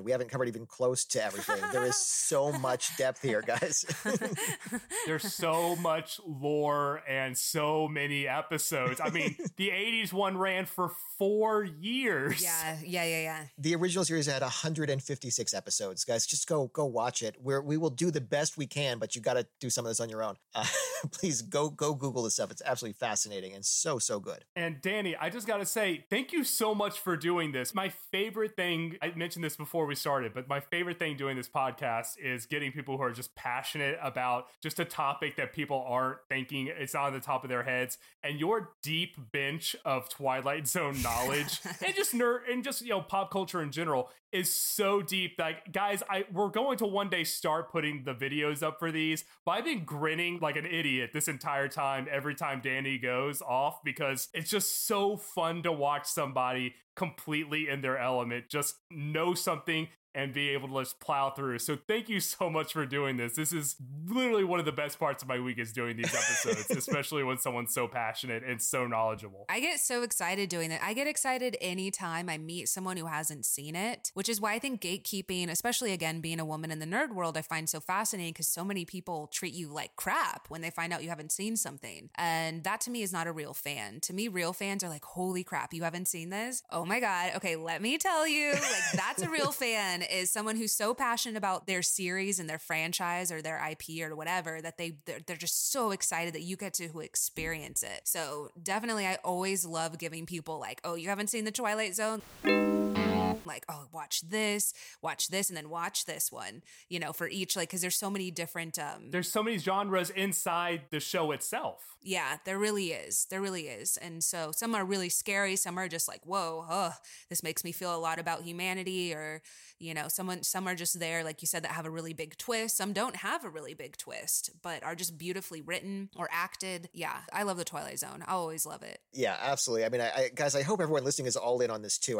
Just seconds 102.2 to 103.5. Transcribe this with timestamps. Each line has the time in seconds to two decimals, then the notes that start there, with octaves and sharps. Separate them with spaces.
102.45 G#3 D4 D#4 G4 B4
102.95 F#2 A3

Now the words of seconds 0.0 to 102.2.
We haven't covered even close to everything. there is so much depth here, guys. There's so much lore and so many episodes. I mean, the 80s one ran for four years. Yeah, yeah, yeah, yeah. the original series had 156 episodes, guys. Just go go watch it. We're, we will do the best we can, but you got to do some of this on your own. Uh, please go go Google this stuff. It's absolutely fascinating and so so good. And Dani, I just got to say, thank you so much for doing this. My favorite thing, I mentioned this before we started, but my favorite favorite thing doing this podcast is getting people who are just passionate about just a topic that people aren't thinking it's on the top of their heads. And your deep bench of Twilight Zone knowledge and just nerd and just you know pop culture in general is so deep. Like guys, I we're going to one day start putting the videos up for these. But I've been grinning like an idiot this entire time every time Dani goes off because it's just so fun to watch somebody completely in their element, just know something and be able to just plow through. So thank you so much for doing this. This is literally one of the best parts of my week is doing these episodes, especially when someone's so passionate and so knowledgeable. I get so excited doing that. I get excited anytime I meet someone who hasn't seen it, which is why I think gatekeeping, especially again being a woman in the nerd world, I find so fascinating because so many people treat you like crap when they find out you haven't seen something. And that to me is not a real fan. To me, real fans are like, holy crap, you haven't seen this? Oh my God. Okay, let me tell you, like that's a real fan is someone who's so passionate about their series and their franchise or their IP or whatever that they they're, they're just so excited that you get to experience it. So definitely, I always love giving people like, oh, you haven't seen the Twilight Zone,